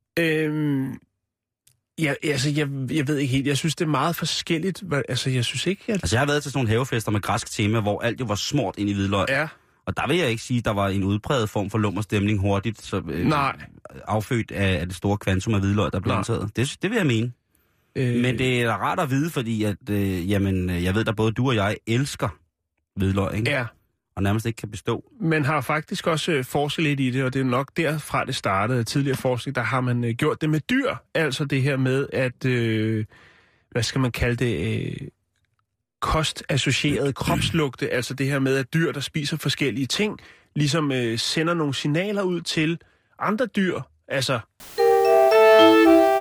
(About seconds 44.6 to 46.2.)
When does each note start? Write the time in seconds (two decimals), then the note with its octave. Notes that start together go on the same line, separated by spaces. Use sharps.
44.78 G4 A#4
45.05 E5
45.31 A4 E5
45.59 E4
45.85 G4 E5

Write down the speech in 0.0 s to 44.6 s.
Øhm, ja, altså, jeg, jeg ved ikke helt. Jeg synes, det er meget forskelligt. Altså, jeg synes ikke, at... Altså, jeg har været til sådan nogle havefester med græsk tema, hvor alt jo var smurt ind i hvidløg. Ja. Og der vil jeg ikke sige, at der var en udpræget form for lummerstemning hurtigt, så, øh, Nej. affødt af, af det store kvantum af hvidløg, der blev indtaget. Det, det vil jeg mene. Øh... Men det er rart at vide, fordi at, øh, jamen, jeg ved, at både du og jeg elsker hvidløg, ikke? Ja. Og nærmest ikke kan bestå. Men har faktisk også øh, forsket lidt i det, og det er nok derfra, det startede. Tidligere forskning, der har man øh, gjort det med dyr. Altså det her med, at, øh, hvad skal man kalde det, øh, kostassocierede kropslugte, altså det her med, at dyr, der spiser forskellige ting, ligesom øh, sender nogle signaler ud til andre dyr, altså